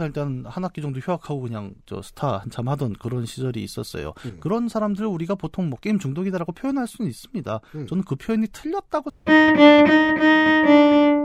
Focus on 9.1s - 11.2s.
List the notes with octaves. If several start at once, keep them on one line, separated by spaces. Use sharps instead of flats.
D#4
D4
D#4
D#4
D4